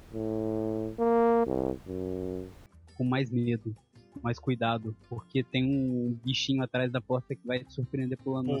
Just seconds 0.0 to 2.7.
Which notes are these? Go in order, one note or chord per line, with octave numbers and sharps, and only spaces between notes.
A2
A#3
C2
F#2